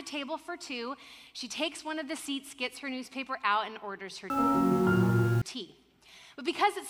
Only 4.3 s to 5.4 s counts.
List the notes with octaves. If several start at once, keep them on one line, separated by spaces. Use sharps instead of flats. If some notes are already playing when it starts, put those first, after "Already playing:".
Already playing: C#4 E6
A#3
F#3
F#3
A#2 F6
A#2
A#2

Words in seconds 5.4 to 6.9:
tea. But because it's